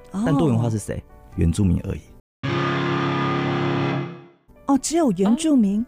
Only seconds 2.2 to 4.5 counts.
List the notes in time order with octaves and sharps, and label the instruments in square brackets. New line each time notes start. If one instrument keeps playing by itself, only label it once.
[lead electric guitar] C#3 F3